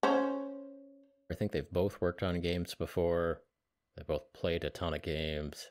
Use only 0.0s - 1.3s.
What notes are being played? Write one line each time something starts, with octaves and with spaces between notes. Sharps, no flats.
C#4 C5